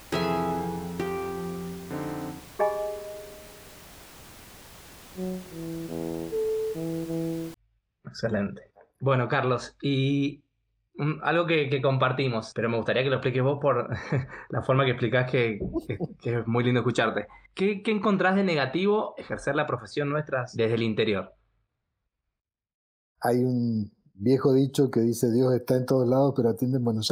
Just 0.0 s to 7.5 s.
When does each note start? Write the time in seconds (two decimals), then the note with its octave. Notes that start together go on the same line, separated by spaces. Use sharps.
0.12 F2 C3 E3 G#4 E5 G#5
0.99 F3 G4
1.90 D3 C4 D#4
2.59 G4 G#4 D#5 G#5 B5
5.17 F#3
5.49 E3
5.88 E2
6.32 A4
6.75 E3
7.07 E3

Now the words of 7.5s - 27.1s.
Excelente. Bueno, Carlos, y algo que, compartimos, pero me gustaría que lo expliques vos por la forma que explicás que, es muy lindo escucharte. ¿Qué, ¿Qué, encontrás de negativo ejercer la profesión nuestra desde el interior? Hay un viejo dicho que dice Dios está en todos lados pero atiende en Buenos